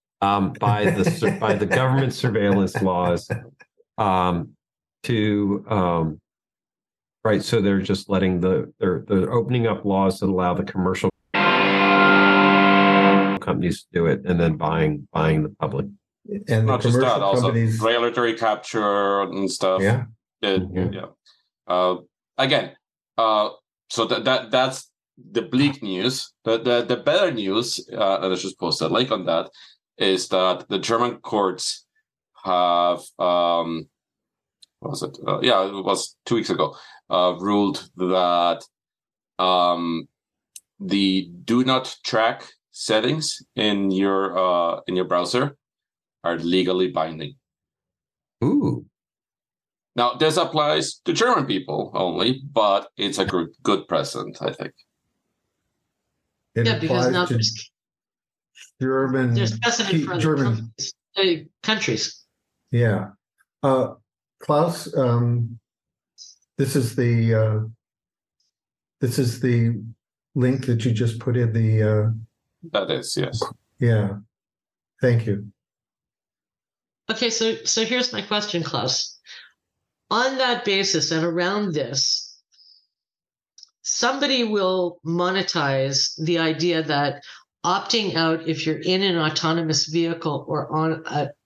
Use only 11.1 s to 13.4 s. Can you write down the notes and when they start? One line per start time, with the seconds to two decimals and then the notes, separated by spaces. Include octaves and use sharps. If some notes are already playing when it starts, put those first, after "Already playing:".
11.35 G2 F4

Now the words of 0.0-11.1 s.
um, by the by the government surveillance laws um, to um, right so they're just letting the they're they're opening up laws that allow the commercial